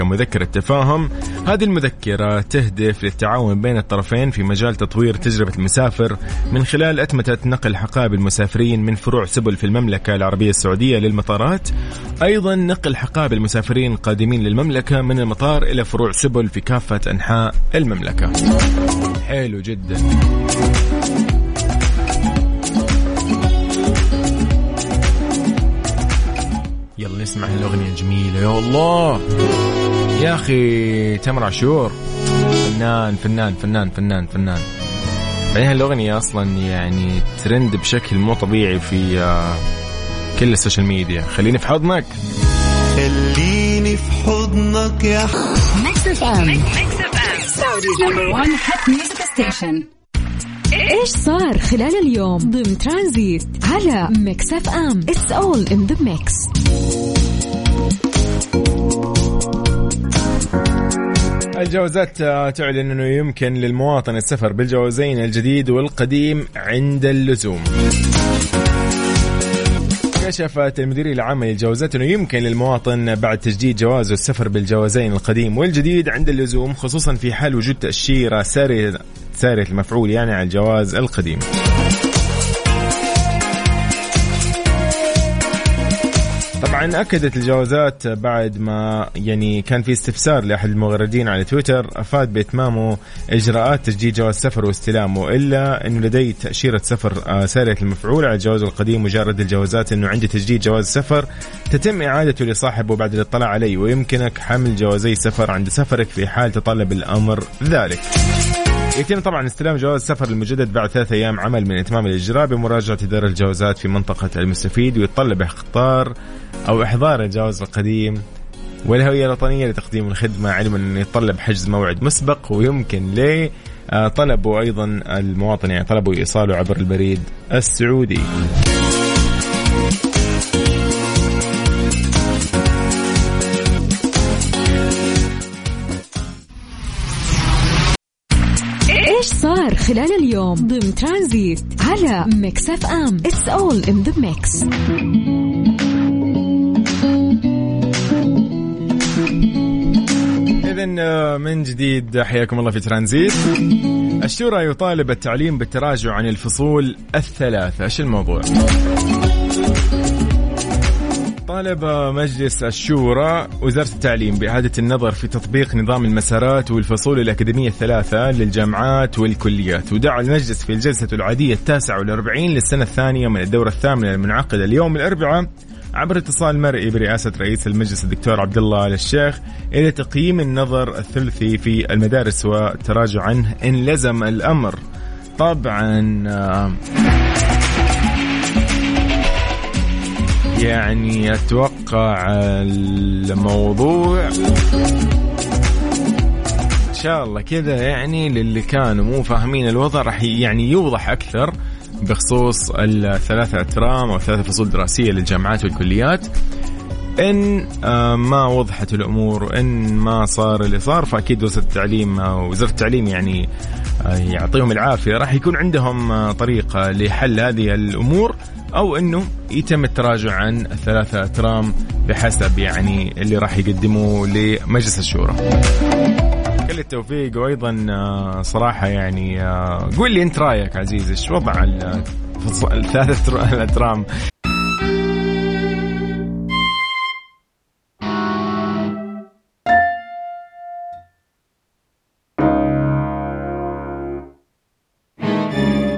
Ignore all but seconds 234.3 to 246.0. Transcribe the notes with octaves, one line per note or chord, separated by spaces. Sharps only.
A#1 E6
A#1 G4
C6
G#2 E3 G#3 F#4 G4 E5
F5 A6
C#2 C#3 D#4
F4
A#2 D#3 E3 G#3 A3
C#2 G2 C#3 G#4 D5 A6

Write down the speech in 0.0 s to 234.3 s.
مذكرة تفاهم. هذه المذكرة تهدف للتعاون بين الطرفين في مجال تطوير تجربة المسافر من خلال أتمتة نقل حقائب المسافرين من فروع سبل في المملكة العربية السعودية للمطارات. أيضا نقل حقائب المسافرين القادمين للمملكة من المطار إلى فروع سبل في كافة أنحاء المملكة. حلو جدا. يلا نسمع الأغنية الجميلة. يا الله! يا أخي تامر عاشور. فنان فنان فنان فنان فنان. بعدين هالأغنية أصلا يعني ترند بشكل مو طبيعي في آه، كل ال social media. خليني في حضنك. خليني في حضنك يا Mix FM إيش صار خلال اليوم ضمن ترانزيت على Mix FM it's all in the mix الجوازات تعلن إنه يمكن للمواطن السفر بالجوازين الجديد والقديم عند اللزوم. كشفت المديرية العامة للجوازات أنه يمكن للمواطن بعد تجديد جوازه السفر بالجوازين القديم والجديد عند اللزوم خصوصا في حال وجود تأشيرة سارية سارية المفعول يعني على الجواز القديم طبعا أكدت الجوازات بعد ما يعني كان في استفسار لأحد المغردين على تويتر أفاد بإتمامه إجراءات تجديد جواز سفر واستلامه إلا أنه لدي تأشيرة سفر ساريه المفعول على الجواز القديم مجرد الجوازات أنه عندي تجديد جواز سفر تتم إعادته لصاحبه بعد الاطلاع عليه ويمكنك حمل جوازي سفر عند سفرك في حال تطلب الأمر ذلك. يتم طبعا استلام جواز السفر المجدد بعد ثلاثة أيام عمل من إتمام الإجراء بمراجعة إدارة الجوازات في منطقة المستفيد ويتطلب إخطار أو إحضار الجواز القديم والهوية الوطنية لتقديم الخدمة علما أنه يتطلب حجز موعد مسبق ويمكن ليه طلبوا أيضا المواطن يعني طلبوا إيصاله عبر البريد السعودي. خلال اليوم ضمن ترانزيت على ميكس اف ام it's all in the mix إذا من جديد حياكم الله في ترانزيت. الشورى يطالب التعليم بالتراجع عن الفصول الثلاثة. إيش الموضوع؟ طالب مجلس الشورى وزارة التعليم بإعادة النظر في تطبيق نظام المسارات والفصول الأكاديمية الثلاثة للجامعات والكليات. ودعا المجلس في الجلسة العادية التاسعة والأربعين للسنة الثانية من الدورة الثامنة المنعقدة اليوم الأربعاء عبر اتصال مرئي برئاسة رئيس المجلس الدكتور عبد الله الشيخ إلى تقييم النظر الثلثي في المدارس والتراجع عنه إن لزم الأمر. طبعا يعني أتوقع الموضوع شاء الله كذا يعني للي كانوا مو فاهمين الوضع راح يعني يوضح أكثر بخصوص الثلاثة أترام أو ثلاثة فصول دراسية للجامعات والكليات. إن آه، ما وضحت الأمور وان ما صار اللي صار فأكيد وزارة التعليم أو وزارة التعليم يعني آه، يعطيهم العافية راح يكون عندهم آه، طريقة لحل هذه الأمور أو إنه يتم التراجع عن الثلاثه أترام بحسب يعني اللي راح يقدموه لمجلس الشورى. كل التوفيق وأيضا صراحة يعني قول لي أنت رأيك عزيز إيش وضع الثلاثة الأترام